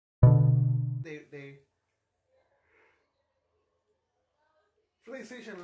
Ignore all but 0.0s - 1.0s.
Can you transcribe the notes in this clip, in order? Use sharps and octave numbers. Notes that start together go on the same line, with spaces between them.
B2 D3